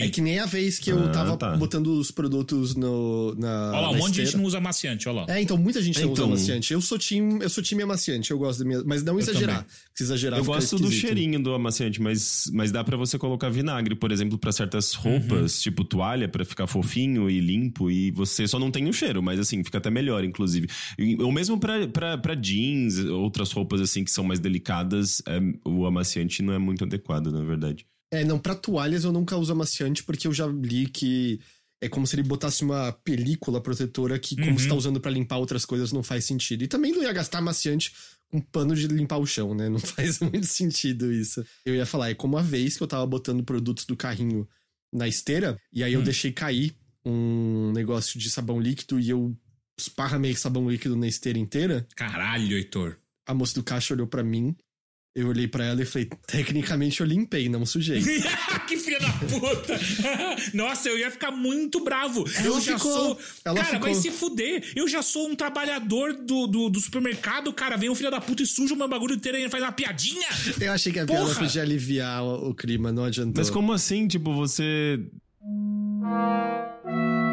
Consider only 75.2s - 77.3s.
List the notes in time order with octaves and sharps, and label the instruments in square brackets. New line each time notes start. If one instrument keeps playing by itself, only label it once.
[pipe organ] G#3
[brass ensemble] E3 A#3
[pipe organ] E3 A#3 [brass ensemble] F#4 E5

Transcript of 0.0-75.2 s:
É que nem a vez que eu Ah, tava tá. botando os produtos no, na. Olha lá, um monte de gente não usa amaciante, olha lá. É, então muita gente não usa Então- amaciante. Eu sou time, eu sou time amaciante, eu gosto da minha. Mas não exagerar. Se exagerar, Eu fica gosto do esquisito. cheirinho do amaciante, mas, mas dá pra você colocar vinagre, por exemplo, pra certas roupas, tipo toalha, pra ficar fofinho e limpo, e você só não tem o cheiro, mas assim, fica até melhor, inclusive. Ou mesmo pra, pra, pra jeans, outras roupas assim que são mais delicadas, é, o amaciante não é muito adequado, na verdade. É, não, pra toalhas eu nunca uso amaciante porque eu já li que é como se ele botasse uma película protetora que, como Uhum. você tá usando pra limpar outras coisas, não faz sentido. E também não ia gastar amaciante com pano de limpar o chão, né? Não faz muito sentido isso. Eu ia falar, é como a vez que eu tava botando produtos do carrinho na esteira, e aí eu deixei cair um negócio de sabão líquido e eu esparramei sabão líquido na esteira inteira. Caralho, Heitor. A moça do caixa olhou pra mim, eu olhei pra ela e falei, tecnicamente eu limpei, não sujei. que filha da puta! Nossa, eu ia ficar muito bravo. eu Ela já ficou- sou. ela cara, ficou- vai se fuder. Eu já sou um trabalhador do, do, do supermercado, cara. Vem um filho da puta e suja o meu bagulho inteiro e faz uma piadinha. Eu achei que a piada Porra! podia aliviar o, o clima, não adiantou. Mas como assim, tipo, você.